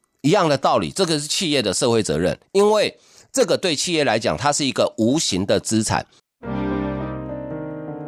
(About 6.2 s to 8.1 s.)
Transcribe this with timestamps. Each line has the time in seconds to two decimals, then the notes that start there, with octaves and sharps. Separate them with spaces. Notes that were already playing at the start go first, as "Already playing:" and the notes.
6.43 C2 C3 G3 A#3 D4
6.71 C4
7.00 D#4
7.29 D4
7.51 D#3
7.88 D3